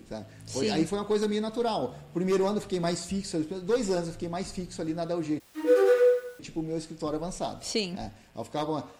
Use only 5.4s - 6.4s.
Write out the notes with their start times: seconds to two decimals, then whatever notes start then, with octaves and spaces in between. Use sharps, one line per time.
5.56 D#4
5.66 B4
5.76 G4
5.86 B4
5.96 B4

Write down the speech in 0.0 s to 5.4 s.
Tá? Foi, aí foi uma coisa meio natural. Primeiro ano eu fiquei mais fixo, dois anos eu fiquei mais fixo ali na DLG,